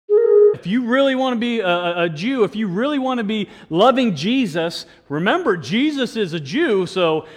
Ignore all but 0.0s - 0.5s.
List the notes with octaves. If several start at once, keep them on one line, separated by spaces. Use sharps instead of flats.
G#4
A#4
G#4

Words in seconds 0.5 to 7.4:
if you really want to be a, a, Jew, if you really want to be loving Jesus, remember, Jesus is a Jew, so,